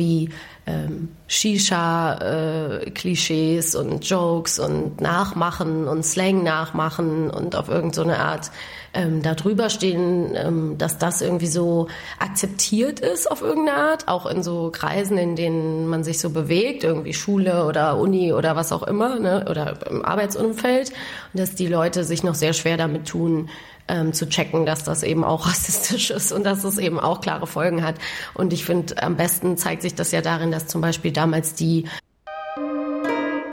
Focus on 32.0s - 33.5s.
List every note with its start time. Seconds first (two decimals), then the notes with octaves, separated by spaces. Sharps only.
32.27 D#5 G5
32.57 D4 C5 D#5
33.04 E4 A#4